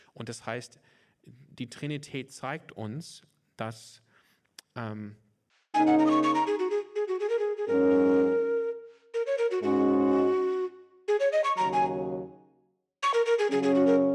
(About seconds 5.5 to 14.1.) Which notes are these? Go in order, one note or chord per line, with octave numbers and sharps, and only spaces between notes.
C#3 A#3 D#4 G#5
F#5
A#5
D#6
C#6
C#6
A#5
G#4
F#4
G#4
G#4
F#4
G#4
A#4
G#4
G#4
G#2 F#3 C#4 A#4
A#4
C#5
A#4
F#4
G#2 G#3 C#4 F#4
G#4
C#5
D#5
C#6
D#2 C#3 F#3 A#5
G#5
C#6
A#4
A#4
G#4
C#3 F#3 C#4 G#4
G#4
F#4
A#4